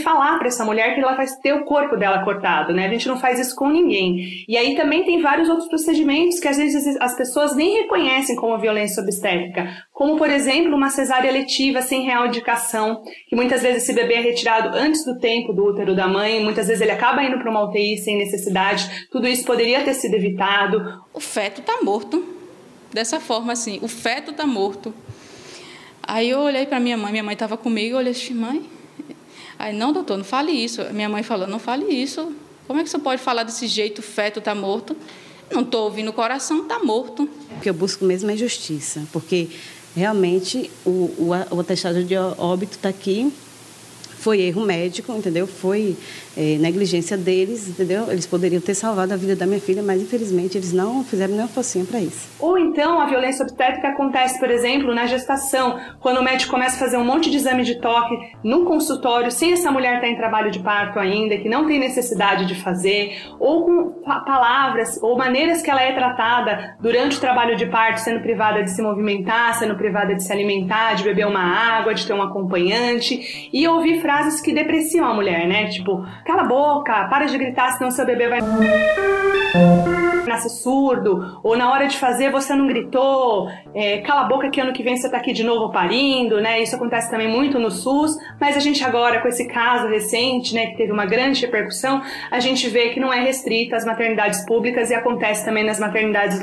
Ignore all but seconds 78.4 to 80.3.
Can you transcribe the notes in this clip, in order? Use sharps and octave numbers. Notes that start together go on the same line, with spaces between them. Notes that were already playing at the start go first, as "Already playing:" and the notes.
A3
D#5
G4
A5
F3
F4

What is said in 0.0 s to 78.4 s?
falar para essa mulher que ela vai ter o corpo dela cortado, né? A gente não faz isso com ninguém. E aí também tem vários outros procedimentos que às vezes as pessoas nem reconhecem como violência obstétrica, como por exemplo uma cesárea letiva sem real indicação, que muitas vezes esse bebê é retirado antes do tempo do útero da mãe, muitas vezes ele acaba indo para uma UTI sem necessidade. Tudo isso poderia ter sido evitado. O feto está morto. Dessa forma, assim, o feto está morto. Aí eu olhei para minha mãe, minha mãe estava comigo, eu olhei assim, mãe. Aí, não, doutor, não fale isso. Minha mãe falou, não fale isso. Como é que você pode falar desse jeito, o feto está morto? Não estou ouvindo o coração, está morto. O que eu busco mesmo é justiça, porque realmente o, o, o atestado de óbito está aqui foi erro médico, entendeu? Foi é, negligência deles, entendeu? Eles poderiam ter salvado a vida da minha filha, mas infelizmente eles não fizeram nem focinho para isso. Ou então a violência obstétrica acontece, por exemplo, na gestação, quando o médico começa a fazer um monte de exame de toque num consultório, sem essa mulher estar em trabalho de parto ainda, que não tem necessidade de fazer, ou com palavras ou maneiras que ela é tratada durante o trabalho de parto, sendo privada de se movimentar, sendo privada de se alimentar, de beber uma água, de ter um acompanhante, e ouvir frases que depreciam a mulher, né? Tipo, cala a boca, para de gritar, senão seu bebê vai